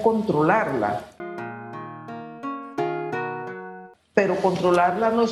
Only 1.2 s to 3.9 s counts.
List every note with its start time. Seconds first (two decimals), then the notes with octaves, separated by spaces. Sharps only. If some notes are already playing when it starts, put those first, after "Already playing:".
Already playing: F3 G#3 F4
1.38 A#2
1.73 D#3
2.08 A#3
2.43 C#4
2.78 D#3 F4 G#4
3.12 B2 F#4 A#4
3.47 F#3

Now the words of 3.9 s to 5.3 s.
pero controlarla no es